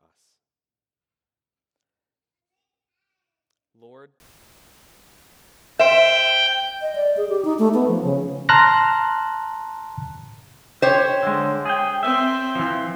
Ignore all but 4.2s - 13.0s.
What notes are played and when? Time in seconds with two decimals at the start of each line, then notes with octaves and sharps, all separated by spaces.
5.79 C5 E5 G5
6.82 D#5
6.95 D5
7.17 G#4
7.29 G4
7.45 D#4
7.59 A3
7.74 B3
7.88 F3
8.04 C#3
8.49 A5 A#5 C6 F6 F#6 A#6
10.82 G4 C5 C#5
11.23 D3 G#3
11.66 G#4 G5
12.03 C4 E5
12.55 E3 F3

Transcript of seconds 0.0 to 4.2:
us. Lord,